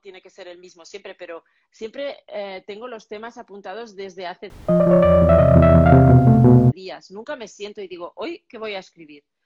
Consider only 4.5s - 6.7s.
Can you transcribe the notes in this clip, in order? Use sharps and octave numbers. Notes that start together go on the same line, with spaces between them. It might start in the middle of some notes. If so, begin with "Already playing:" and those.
F3 D#5
D5
F3 C#5
E2 D5
E2
E5
C3 D#5
E2
E5
E2
F5
C3
B2
A3
B2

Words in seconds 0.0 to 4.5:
tiene que ser el mismo siempre, pero siempre eh, tengo los temas apuntados desde hace